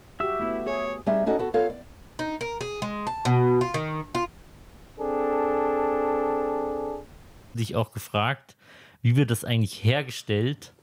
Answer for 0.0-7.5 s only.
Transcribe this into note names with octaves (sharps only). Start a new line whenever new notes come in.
F#4 G4 E5 E6
A3 B3 E4
G#4 C#5
G3 C4 D#4 G#4 E5
C#4 D#4 F#4 A4 D5 D#5
B3 F#4 A4
B3 F4 A4 C#5 F5
D5
D#4
A#4
G#4
G#3
A5
B2
F4
D#3
F4
C4 D4 G#4 A4